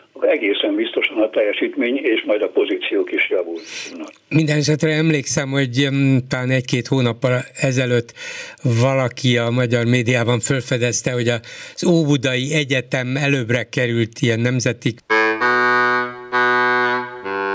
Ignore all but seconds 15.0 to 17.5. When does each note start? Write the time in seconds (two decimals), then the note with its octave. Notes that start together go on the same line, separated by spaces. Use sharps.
15.10 A2
15.41 B2
16.33 B2
17.24 G2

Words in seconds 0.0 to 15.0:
akkor egészen biztosan a teljesítmény és majd a pozíciók is javulnak. Minden esetre emlékszem, hogy mm, talán egy-két hónappal ezelőtt valaki a magyar médiában felfedezte, hogy az Óbudai Egyetem előbbre került ilyen nemzetik,